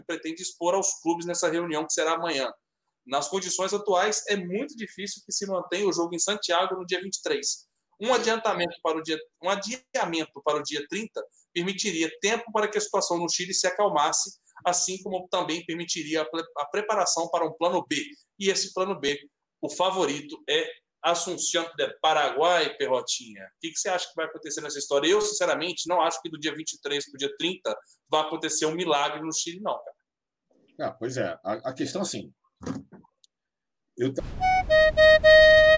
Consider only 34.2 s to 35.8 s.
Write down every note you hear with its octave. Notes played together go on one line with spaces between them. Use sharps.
F#5
D#5
D#5
D#5